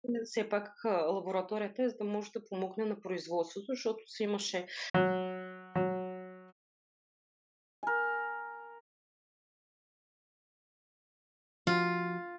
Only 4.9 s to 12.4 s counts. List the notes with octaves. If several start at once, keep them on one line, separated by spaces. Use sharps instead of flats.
F#3
F#3
A#4 G#5
F3 F4 F#4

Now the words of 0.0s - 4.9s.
все пак лабораторията е за да може да помогне на производството, защото си имаше